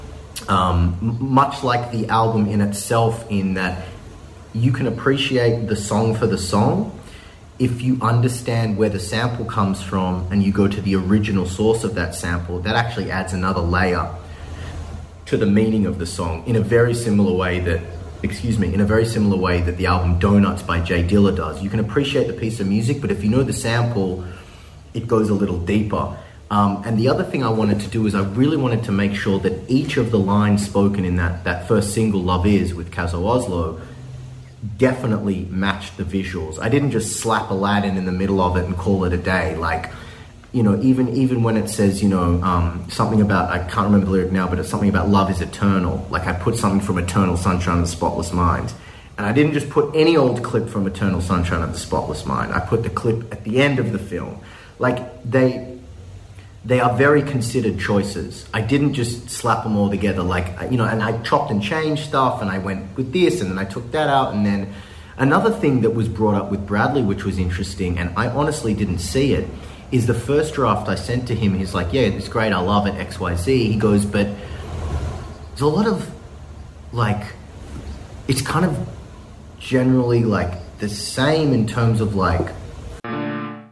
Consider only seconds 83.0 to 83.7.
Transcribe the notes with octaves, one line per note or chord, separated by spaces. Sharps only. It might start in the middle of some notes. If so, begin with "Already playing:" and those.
A#2 D3 A3